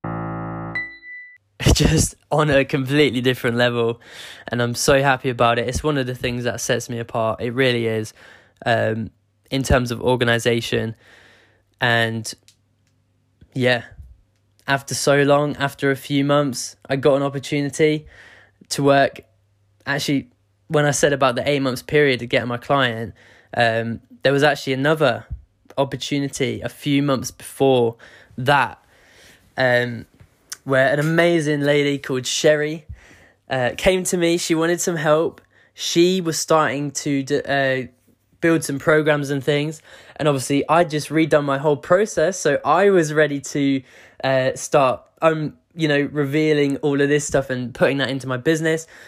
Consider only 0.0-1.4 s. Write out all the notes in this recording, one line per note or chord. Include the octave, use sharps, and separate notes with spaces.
A1
B6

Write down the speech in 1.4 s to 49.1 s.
just on a completely different level, and I'm so happy about it. It's one of the things that sets me apart. It really is, um, in terms of organization, and yeah, after so long, after a few months, I got an opportunity to work. Actually, when I said about the eight months period to get my client, um, there was actually another opportunity a few months before that, um, where an amazing lady called Sherry uh, came to me. She wanted some help. She was starting to uh, build some programs and things. And obviously, I just redone my whole process, so I was ready to uh, start. Um, you know, revealing all of this stuff and putting that into my business.